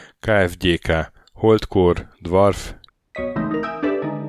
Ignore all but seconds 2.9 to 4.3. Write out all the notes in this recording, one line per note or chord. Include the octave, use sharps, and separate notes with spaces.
B1 C#5 D#5 B6
G#1 C#3 E3 A3 C4 D#4
D#4 A#4
E5 G#5 D#6 E6 G6 D7
D4 G4 A4 B4 D5 E5
D3 D#3 G#3 D#4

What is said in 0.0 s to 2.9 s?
KFGK, Holdkor, Dwarf,